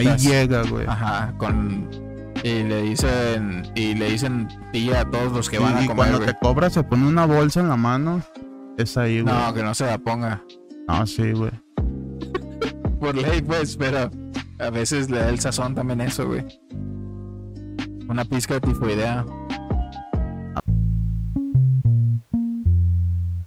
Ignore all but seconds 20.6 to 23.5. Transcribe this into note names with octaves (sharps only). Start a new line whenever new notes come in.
A1
C#4
C3
A#2
A#3
F2